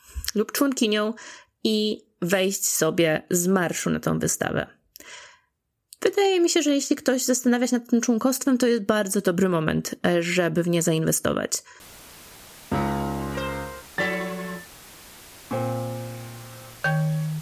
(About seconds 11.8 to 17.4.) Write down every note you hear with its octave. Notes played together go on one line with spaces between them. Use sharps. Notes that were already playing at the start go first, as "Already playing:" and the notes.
C#2 A#2 D#4
A#4 C5
F3 E4 A4 A6 B6
A#2 C4
D#3 C#5 G5 G6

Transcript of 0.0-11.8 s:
lub członkinią i wejść sobie z marszu na tą wystawę. Wydaje mi się, że jeśli ktoś zastanawia się nad tym członkostwem, to jest bardzo dobry moment, e, żeby w nie zainwestować.